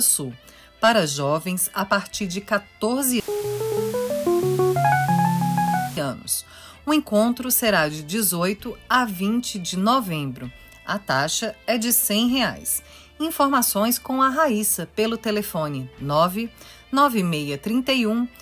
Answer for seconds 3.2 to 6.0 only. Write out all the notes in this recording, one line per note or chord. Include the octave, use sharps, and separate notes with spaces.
G#4
B2 G#4
A4
G#4
G#3 A4
B4
B3 D5
F4
C#3 F#4
F#4
C#3 F5
G#5
F#5
F3 G#5
G#5
A5
B3 G#5
G#5
G#5
C#3 F#5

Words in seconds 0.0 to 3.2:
Sul, para jovens a partir de 14